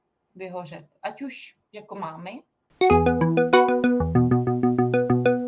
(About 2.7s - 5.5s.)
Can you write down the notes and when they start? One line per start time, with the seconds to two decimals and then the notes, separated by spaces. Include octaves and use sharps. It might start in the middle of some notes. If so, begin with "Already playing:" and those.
2.81 F#4
2.90 E2 G#4
3.06 B3
3.21 E3
3.37 B3
3.53 B3 F#4 B4
3.68 B3
3.84 B3
4.00 E2
4.15 B2
4.31 B2
4.47 B2
4.63 B2
4.78 B2
4.94 B3
5.10 B2
5.26 B3